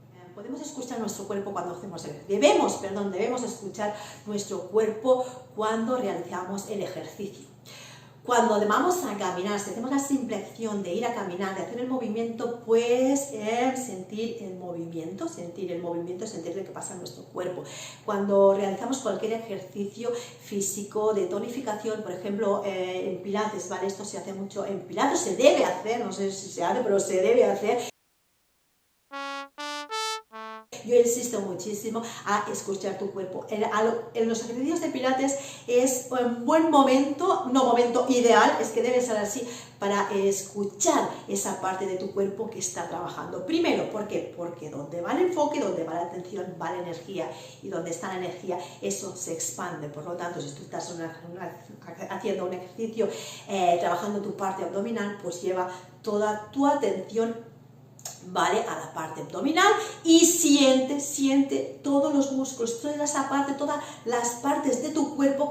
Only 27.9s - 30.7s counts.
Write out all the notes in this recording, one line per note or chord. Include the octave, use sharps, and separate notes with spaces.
C#4
D4
A4
A3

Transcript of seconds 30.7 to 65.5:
Yo insisto muchísimo a escuchar tu cuerpo. En, en los ejercicios de pilates es un buen momento, no momento ideal, es que debe ser así, para escuchar esa parte de tu cuerpo que está trabajando. Primero, ¿por qué? Porque donde va el enfoque, donde va la atención, va la energía y donde está la energía, eso se expande. Por lo tanto, si tú estás haciendo un ejercicio, eh, trabajando tu parte abdominal, pues lleva toda tu atención ¿vale? A la parte abdominal y siente, siente todos los músculos, toda esa parte, todas las partes de tu cuerpo